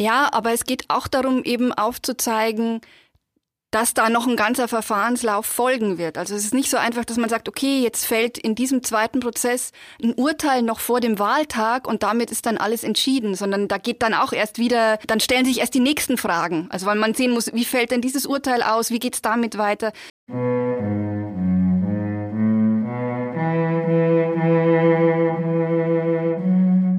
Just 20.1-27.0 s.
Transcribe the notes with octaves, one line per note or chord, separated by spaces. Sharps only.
B2
G#2
F#2
G#2
A2
B2
E3
E3
E3
E3
F#3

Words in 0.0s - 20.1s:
Ja, aber es geht auch darum, eben aufzuzeigen, dass da noch ein ganzer Verfahrenslauf folgen wird. Also es ist nicht so einfach, dass man sagt, okay, jetzt fällt in diesem zweiten Prozess ein Urteil noch vor dem Wahltag und damit ist dann alles entschieden, sondern da geht dann auch erst wieder, dann stellen sich erst die nächsten Fragen. Also weil man sehen muss, wie fällt denn dieses Urteil aus, wie geht's damit weiter.